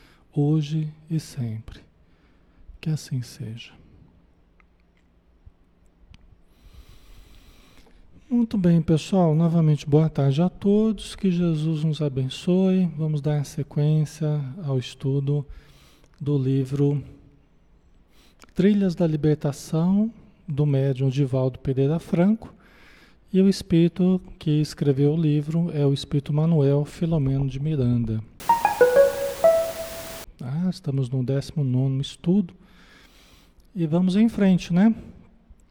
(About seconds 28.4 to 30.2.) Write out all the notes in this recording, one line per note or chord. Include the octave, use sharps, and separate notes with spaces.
A#5
G#5
B4
C#5
E5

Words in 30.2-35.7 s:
Ah, estamos no 19 estudo. E vamos em frente, né?